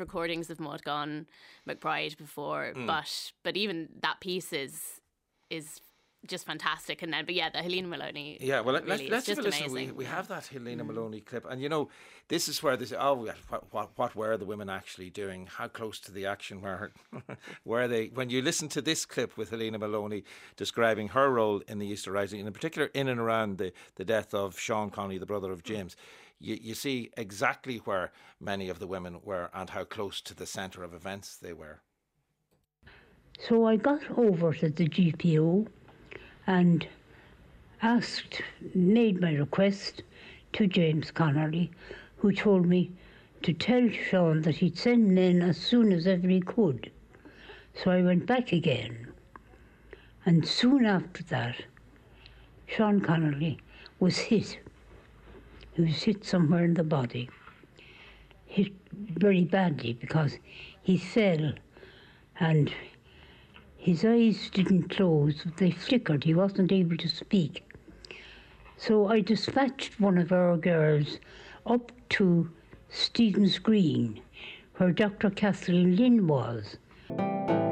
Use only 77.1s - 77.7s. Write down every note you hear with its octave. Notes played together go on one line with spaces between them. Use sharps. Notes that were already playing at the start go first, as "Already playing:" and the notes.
Already playing: C3 E3 A3
G3
A2 E3 G3 A3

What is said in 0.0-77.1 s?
recordings of Maud Gonne McBride before mm. but but even that piece is is just fantastic. And then, but yeah, the Helena Molony. Yeah, well, really, let's, let's listen. We, we have that Helena mm. Molony clip, and you know, this is where this. Oh, what, what, what were the women actually doing? How close to the action were were they? When you listen to this clip with Helena Molony describing her role in the Easter Rising, and in particular in and around the, the death of Sean Connolly, the brother of James. You, you see exactly where many of the women were and how close to the centre of events they were. So I got over to the GPO and asked, made my request to James Connolly, who told me to tell Sean that he'd send men as soon as ever he could. So I went back again. And soon after that, Sean Connolly was hit. He was hit somewhere in the body. Hit very badly because he fell and his eyes didn't close, they flickered. He wasn't able to speak. So I dispatched one of our girls up to Stephen's Green, where Dr. Kathleen Lynn was,